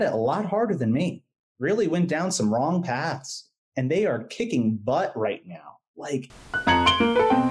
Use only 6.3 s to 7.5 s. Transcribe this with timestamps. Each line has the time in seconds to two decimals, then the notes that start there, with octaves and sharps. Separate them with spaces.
6.54 F#6
6.67 F2 A#5 G#6 C#7 F#7
6.86 C6 D7 F#7 G7
7.00 A#3
7.16 A4 B4
7.30 B2 C4 G5